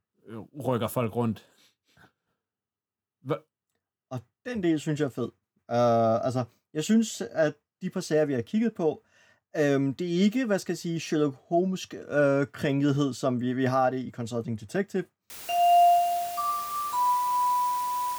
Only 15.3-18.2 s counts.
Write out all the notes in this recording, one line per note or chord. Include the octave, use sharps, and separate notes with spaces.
F5
D6
B5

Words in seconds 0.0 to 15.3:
øh, rykker folk rundt. Den del synes jeg er fed. Uh, altså, jeg synes, at de par sager, vi har kigget på, um, det er ikke, hvad skal jeg sige, Sherlock Holmes øh, uh, kringlighed, som vi, vi har det i Consulting Detective,